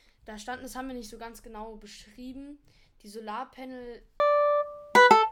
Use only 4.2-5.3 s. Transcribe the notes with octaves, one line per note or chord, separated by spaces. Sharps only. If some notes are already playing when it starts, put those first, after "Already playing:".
Already playing: D5
B4
A4